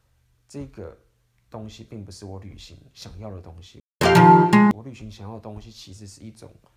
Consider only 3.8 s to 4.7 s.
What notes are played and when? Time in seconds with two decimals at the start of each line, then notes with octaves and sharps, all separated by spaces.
4.01 F2 G4 F5
4.15 D#3 F3
4.53 G#3